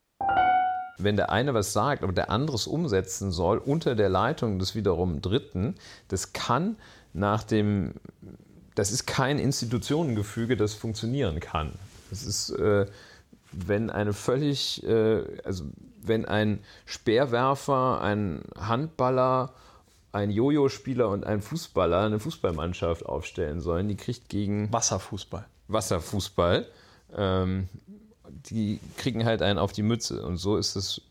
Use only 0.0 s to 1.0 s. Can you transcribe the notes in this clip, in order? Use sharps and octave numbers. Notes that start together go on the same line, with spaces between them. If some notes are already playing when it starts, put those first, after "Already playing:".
G5
F6
F#5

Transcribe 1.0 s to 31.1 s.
wenn der eine was sagt, aber der andere es umsetzen soll unter der Leitung des wiederum Dritten, das kann nach dem, das ist kein Institutionengefüge, das funktionieren kann. Das ist äh, wenn eine völlig, äh, also wenn ein Speerwerfer, ein Handballer, ein Jojo-Spieler und ein Fußballer eine Fußballmannschaft aufstellen sollen, die kriegt gegen Wasserfußball. Wasserfußball, ähm, die kriegen halt einen auf die Mütze. Und so ist es,